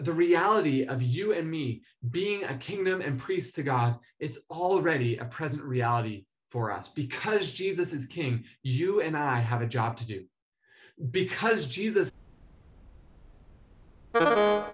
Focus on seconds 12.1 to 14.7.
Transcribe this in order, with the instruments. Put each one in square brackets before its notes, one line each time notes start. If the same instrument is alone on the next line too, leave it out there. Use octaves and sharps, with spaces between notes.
[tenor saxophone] A#3
E3
D4
A#3
G#3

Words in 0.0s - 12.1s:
the reality of you and me being a kingdom and priest to God, it's already a present reality for us. Because Jesus is king, you and I have a job to do. Because Jesus